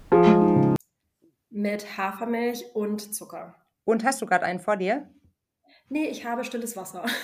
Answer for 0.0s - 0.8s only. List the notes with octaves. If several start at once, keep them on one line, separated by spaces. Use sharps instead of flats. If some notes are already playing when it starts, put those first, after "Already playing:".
F3 G#4
G#3
D#4
C#3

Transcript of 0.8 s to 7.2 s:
mit Hafermilch und Zucker. Und hast du gerade einen vor dir? Nee, ich habe stilles Wasser.